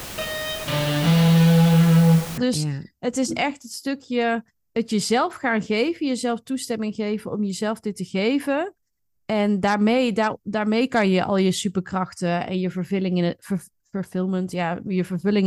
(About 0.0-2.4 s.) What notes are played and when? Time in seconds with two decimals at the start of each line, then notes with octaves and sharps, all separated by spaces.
0.19 D#5
0.68 D3
1.04 E3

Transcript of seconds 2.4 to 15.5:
Dus het is echt het stukje het jezelf gaan geven, jezelf toestemming geven om jezelf dit te geven. En daarmee, daar, daarmee kan je al je superkrachten en je vervulling in het, ver, ja, je vervulling